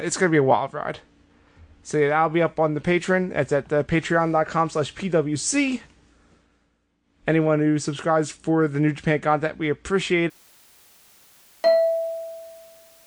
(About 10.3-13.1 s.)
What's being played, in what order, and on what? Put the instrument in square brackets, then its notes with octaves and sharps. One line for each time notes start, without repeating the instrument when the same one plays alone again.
[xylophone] E5